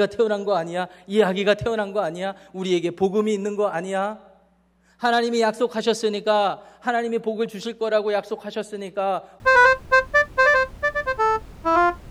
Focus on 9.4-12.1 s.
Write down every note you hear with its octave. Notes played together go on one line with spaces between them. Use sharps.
C5
B4
C5
C5
D5
C5
D5
C5
D5
D5
C5
A4
E4
F4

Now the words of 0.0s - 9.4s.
태어난 거 아니야? 이 아기가 태어난 거 아니야? 우리에게 복음이 있는 거 아니야? 하나님이 약속하셨으니까 하나님이 복을 주실 거라고 약속하셨으니까